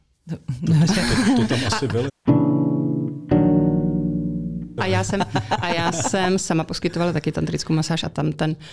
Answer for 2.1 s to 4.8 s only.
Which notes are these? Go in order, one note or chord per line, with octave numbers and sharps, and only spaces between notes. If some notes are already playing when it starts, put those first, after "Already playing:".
A#2 C#3 E3 D4
A#1 D#3 F#3 D4